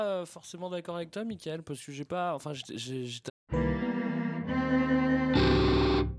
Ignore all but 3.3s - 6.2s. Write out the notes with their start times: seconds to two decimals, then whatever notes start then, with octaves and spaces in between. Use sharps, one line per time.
3.51 C2 D#3 E3 G3 A#3 B4
3.82 B3
4.44 D#2 C4
5.35 C2 G#2 E3 D4 F#4 G4